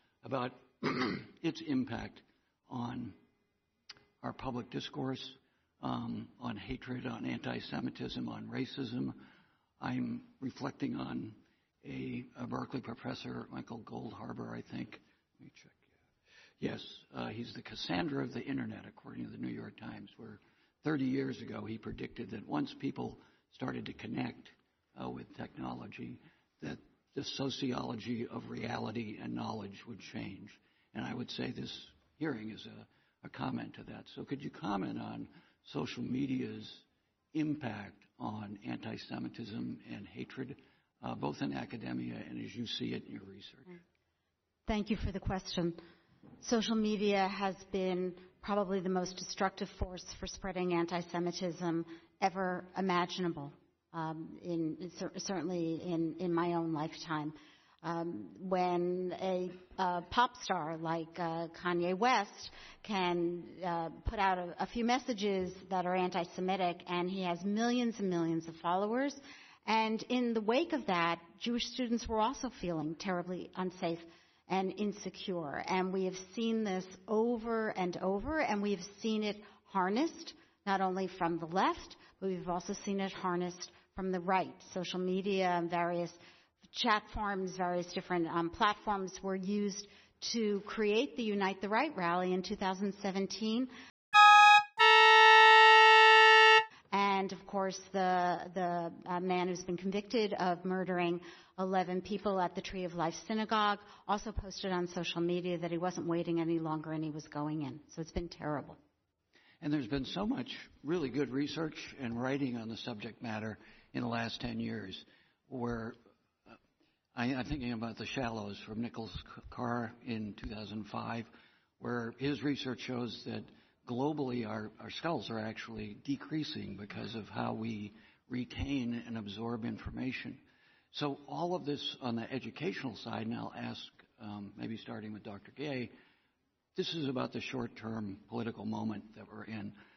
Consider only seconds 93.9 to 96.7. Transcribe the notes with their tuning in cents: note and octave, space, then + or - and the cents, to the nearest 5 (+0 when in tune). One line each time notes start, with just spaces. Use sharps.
G#5 +0 D#6 +20
A4 +0 A#5 +10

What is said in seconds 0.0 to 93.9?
about its impact on our public discourse, um, on hatred, on anti Semitism, on racism. I'm reflecting on a, a, Berkeley professor, Michael Goldhaber, I think. Let me check. Yes, uh, he's the Cassandra of the Internet, according to the New York Times, where 30 years ago, he predicted that once people started to connect uh, with technology, that the sociology of reality and knowledge would change. And I would say this hearing is a, a comment to that. So could you comment on social media's impact on anti Semitism and hatred, uh, both in academia and as you see it in your research? Thank you for the question. Social media has been probably the most destructive force for spreading anti Semitism ever imaginable, um, in, certainly in, in my own lifetime. Um, when a uh, pop star like uh, Kanye West can uh, put out a, a, few messages that are anti Semitic and he has millions and millions of followers. And in the wake of that, Jewish students were also feeling terribly unsafe and insecure. And we have seen this over and over, and we have seen it harnessed not only from the left, but we've also seen it harnessed from the right. Social media and various chat forums, various different um, platforms were used to create the Unite the Right rally in 2017.